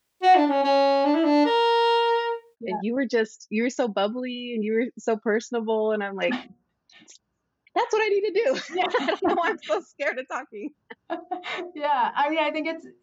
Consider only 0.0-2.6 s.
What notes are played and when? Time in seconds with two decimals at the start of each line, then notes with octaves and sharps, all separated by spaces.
0.23 F#4
0.36 D4
0.46 D4
0.50 C#4
0.64 C#4
1.05 D4
1.15 E4
1.24 D4
1.46 A#4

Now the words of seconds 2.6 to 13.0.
yeah. and you were just you were so bubbly and you were so personable, and I'm like. That's what I need to do. Yeah. no, I'm so scared of talking. yeah, I mean, I think it's